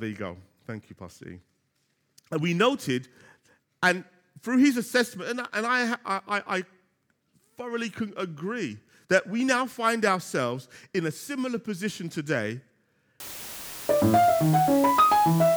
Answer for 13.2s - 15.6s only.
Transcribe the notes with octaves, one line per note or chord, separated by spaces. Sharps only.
D5
A2
F5
E5
D#3
F#5
C#4
B5
D#6
G#5
E3
E5